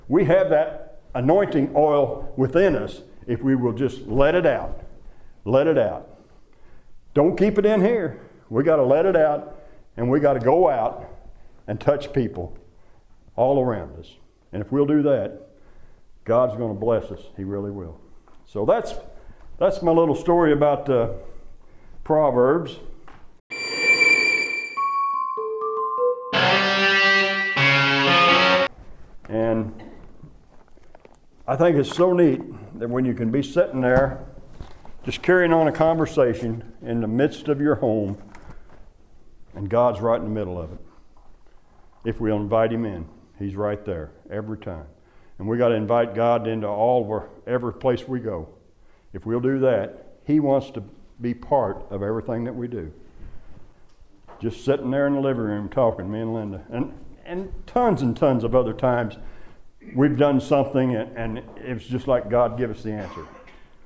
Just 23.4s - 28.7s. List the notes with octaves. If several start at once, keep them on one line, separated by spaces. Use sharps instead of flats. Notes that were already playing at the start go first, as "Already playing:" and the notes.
D7
C#6
C6
A4
D6
C6
B4
C2 F#3
G4 D5
C#3
F3
F#3 C#4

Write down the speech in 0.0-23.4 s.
We have that anointing oil within us if we will just let it out. Let it out. Don't keep it in here. We got to let it out and we got to go out and touch people all around us. And if we'll do that, God's going to bless us. He really will. So that's that's my little story about uh, Proverbs.